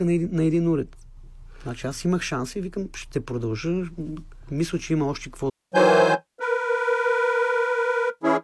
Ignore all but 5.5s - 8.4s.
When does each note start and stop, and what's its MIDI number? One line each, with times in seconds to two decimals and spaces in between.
5.74 6.14 51
5.74 6.14 52
5.74 6.14 54
5.74 6.14 72
5.74 6.14 80
5.74 6.14 91
6.40 8.09 70
6.40 8.09 71
8.23 8.37 52
8.23 8.37 61
8.23 8.37 64
8.23 8.37 68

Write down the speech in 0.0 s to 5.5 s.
на един, на един уред. Значи аз имах шанс и викам, ще продължа. Мисля, че има още какво